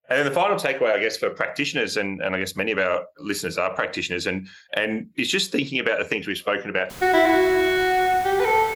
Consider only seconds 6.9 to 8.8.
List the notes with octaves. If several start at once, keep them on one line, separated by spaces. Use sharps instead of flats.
F#4
E4
F#4
G4
B4
A4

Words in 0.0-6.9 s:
And then the final takeaway, I guess, for practitioners, and, and I guess many of our listeners are practitioners, and and it's just thinking about the things we've spoken about